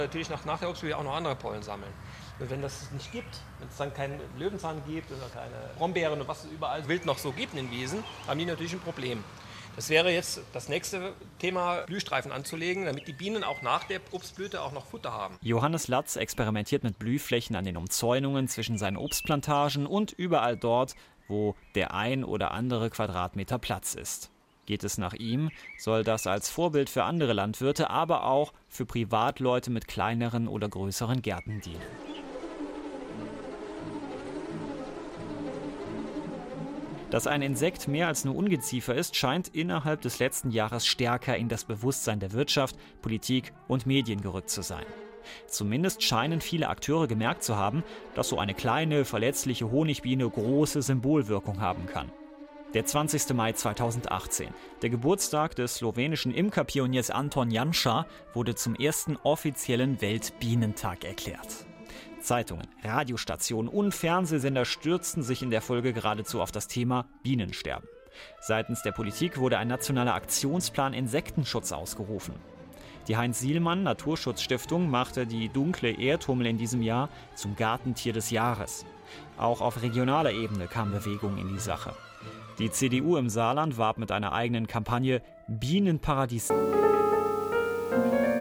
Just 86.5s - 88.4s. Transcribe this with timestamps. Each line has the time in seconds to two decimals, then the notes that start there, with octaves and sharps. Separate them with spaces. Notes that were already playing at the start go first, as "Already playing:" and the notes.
Already playing: F#2 D3 F#3 A3 A4
86.73 G#4
86.83 A4
86.94 G#4
87.12 A4
87.52 A#4
87.91 B2 F#3 A#3 C5
88.13 C#5
88.23 D5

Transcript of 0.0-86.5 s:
natürlich nach, nach der Obstblüte auch noch andere Pollen sammeln. Und wenn das nicht gibt, wenn es dann keinen Löwenzahn gibt oder keine Brombeeren und was es überall wild noch so gibt in den Wiesen, haben die natürlich ein Problem. Das wäre jetzt das nächste Thema, Blühstreifen anzulegen, damit die Bienen auch nach der Obstblüte auch noch Futter haben. Johannes Latz experimentiert mit Blühflächen an den Umzäunungen zwischen seinen Obstplantagen und überall dort, wo der ein oder andere Quadratmeter Platz ist. Geht es nach ihm, soll das als Vorbild für andere Landwirte, aber auch für Privatleute mit kleineren oder größeren Gärten dienen. Dass ein Insekt mehr als nur Ungeziefer ist, scheint innerhalb des letzten Jahres stärker in das Bewusstsein der Wirtschaft, Politik und Medien gerückt zu sein. Zumindest scheinen viele Akteure gemerkt zu haben, dass so eine kleine, verletzliche Honigbiene große Symbolwirkung haben kann. Der 20. Mai 2018, der Geburtstag des slowenischen Imkerpioniers Anton Janša, wurde zum ersten offiziellen Weltbienentag erklärt. Zeitungen, Radiostationen und Fernsehsender stürzten sich in der Folge geradezu auf das Thema Bienensterben. Seitens der Politik wurde ein nationaler Aktionsplan Insektenschutz ausgerufen. Die Heinz-Sielmann Naturschutzstiftung machte die dunkle Erdhummel in diesem Jahr zum Gartentier des Jahres. Auch auf regionaler Ebene kam Bewegung in die Sache. Die CDU im Saarland warb mit einer eigenen Kampagne Bienenparadies